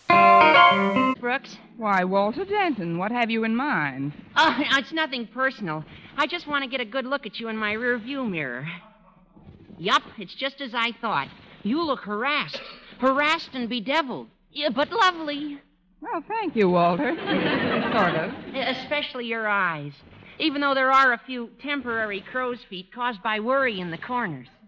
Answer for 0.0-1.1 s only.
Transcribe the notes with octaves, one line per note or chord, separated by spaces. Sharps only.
G3 F4
D#4 A#4
C#5 F5 C6
G3
C4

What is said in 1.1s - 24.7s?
Brooks? Why, Walter Denton, what have you in mind? Oh, it's nothing personal. I just want to get a good look at you in my rear view mirror. Yup, it's just as I thought. You look harassed. Harassed and bedeviled. Yeah, but lovely. Well, thank you, Walter. sort of. Especially your eyes. Even though there are a few temporary crow's feet caused by worry in the corners.